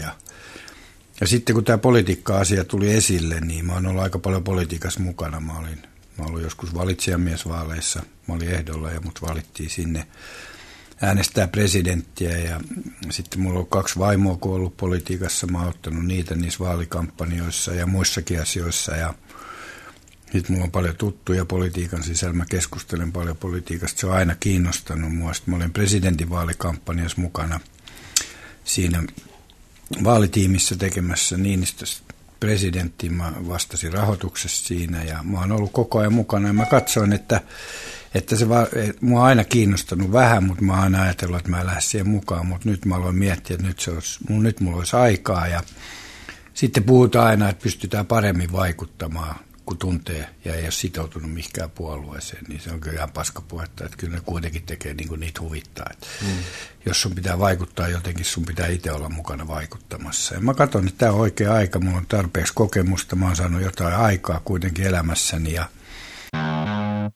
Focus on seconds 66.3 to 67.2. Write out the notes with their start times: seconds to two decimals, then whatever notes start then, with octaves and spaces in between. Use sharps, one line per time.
66.34 D#2
66.66 G#2